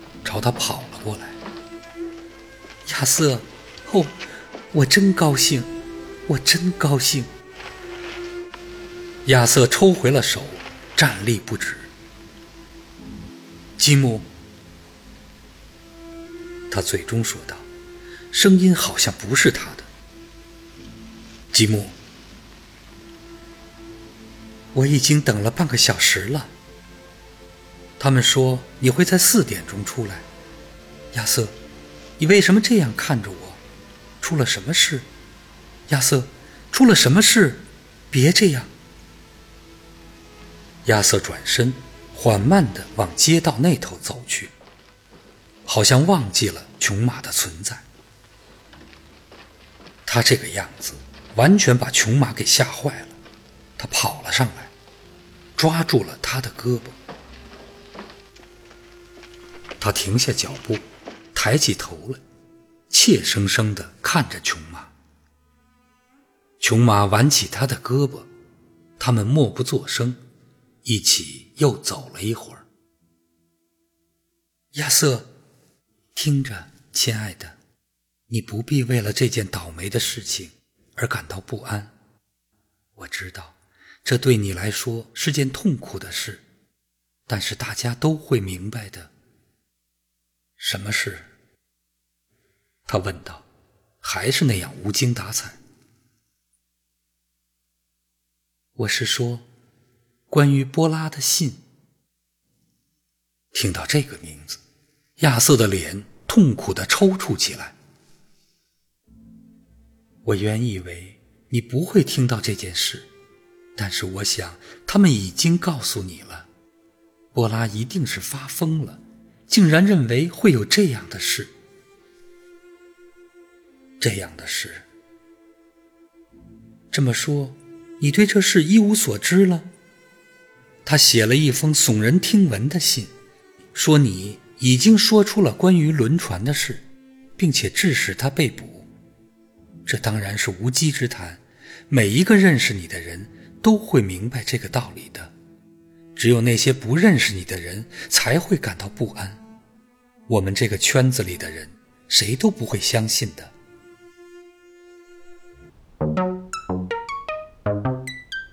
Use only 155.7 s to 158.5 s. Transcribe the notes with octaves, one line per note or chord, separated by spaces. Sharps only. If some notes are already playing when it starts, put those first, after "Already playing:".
D#2
F#3
E6
F#2
A#4
C#6
D#5
G#2
C3
B6
G6